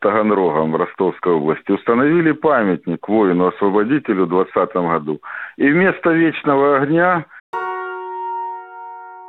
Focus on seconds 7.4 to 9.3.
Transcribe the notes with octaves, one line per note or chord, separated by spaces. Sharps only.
F#4 A#4